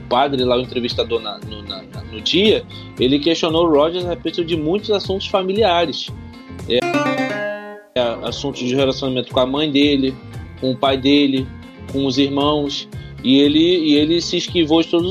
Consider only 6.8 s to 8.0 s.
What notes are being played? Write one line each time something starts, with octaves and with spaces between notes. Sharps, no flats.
F4
D4
C4
C4
G#3